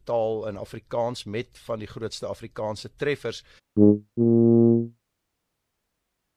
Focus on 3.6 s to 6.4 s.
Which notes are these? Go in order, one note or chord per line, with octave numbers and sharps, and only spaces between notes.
G#2
A#2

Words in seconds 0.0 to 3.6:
taal en Afrikaans met van die grootste Afrikaanse treffers